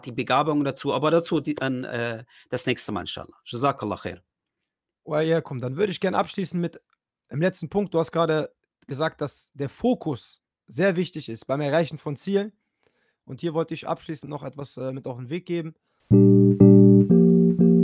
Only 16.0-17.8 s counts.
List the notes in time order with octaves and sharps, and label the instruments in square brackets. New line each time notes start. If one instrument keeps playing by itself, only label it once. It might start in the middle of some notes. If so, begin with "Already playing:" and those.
[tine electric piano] A#2 G3 D4 G4
A#2 G3 D4 G4
F3 A#3 G4
F3 A#3 G4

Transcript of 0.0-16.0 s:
die Begabung dazu, aber dazu die, äh, das nächste Mal, inshallah. Jazakallah khair. Oh, ja, komm, dann würde ich gerne abschließen mit dem letzten Punkt. Du hast gerade gesagt, dass der Fokus sehr wichtig ist beim Erreichen von Zielen. Und hier wollte ich abschließend noch etwas äh, mit auf den Weg geben.